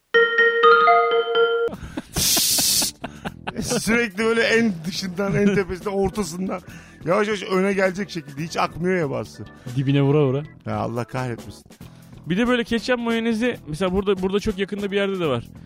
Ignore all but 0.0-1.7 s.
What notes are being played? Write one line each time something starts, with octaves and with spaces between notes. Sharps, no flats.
A#4 A#6
A#4 A#6
A#4 D#6
F6
D#6
F5
A#4
A#4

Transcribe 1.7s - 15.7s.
Sürekli böyle en dışından en tepesinden ortasından yavaş yavaş öne gelecek şekilde hiç akmıyor ya bazısı. Dibine vura vura. Ya Allah kahretmesin. Bir de böyle ketçap mayonezi mesela burada burada çok yakında bir yerde de var.